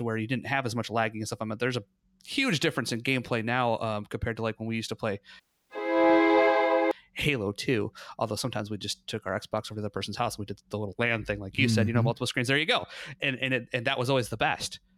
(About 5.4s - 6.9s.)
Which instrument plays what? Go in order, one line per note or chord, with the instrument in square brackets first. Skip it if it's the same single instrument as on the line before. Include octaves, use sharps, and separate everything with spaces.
[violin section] E4 G#4 C5